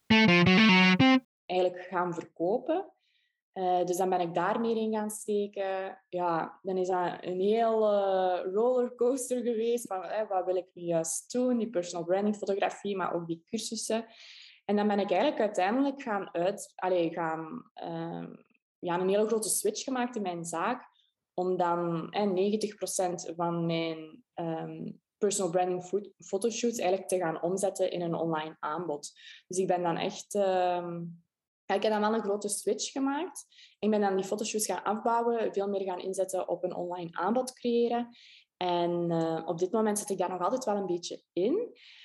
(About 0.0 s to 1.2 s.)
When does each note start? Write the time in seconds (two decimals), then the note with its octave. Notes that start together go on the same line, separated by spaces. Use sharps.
0.11 A3
0.28 F3
0.47 F#3
0.57 A3
0.69 F#3
1.01 C4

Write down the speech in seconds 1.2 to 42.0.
eigenlijk gaan verkopen. Uh, dus dan ben ik daar meer in gaan steken. Ja, dan is dat een hele rollercoaster geweest van wat wil ik nu juist doen, die personal branding fotografie, maar ook die cursussen. En dan ben ik eigenlijk uiteindelijk gaan uit, allez, gaan, uh, ja, een hele grote switch gemaakt in mijn zaak, om dan eh, 90% van mijn um, personal branding fotoshoots eigenlijk te gaan omzetten in een online aanbod. Dus ik ben dan echt... Um, ik heb dan wel een grote switch gemaakt. Ik ben dan die fotoshoots gaan afbouwen, veel meer gaan inzetten op een online aanbod creëren. En uh, op dit moment zit ik daar nog altijd wel een beetje in.